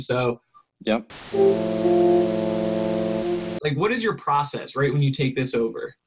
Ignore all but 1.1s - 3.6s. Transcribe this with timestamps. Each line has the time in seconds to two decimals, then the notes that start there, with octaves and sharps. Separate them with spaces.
1.34 A2 F3 G4
1.80 F4
3.22 A2 F3 F4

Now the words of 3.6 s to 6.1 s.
Like, what is your process right when you take this over?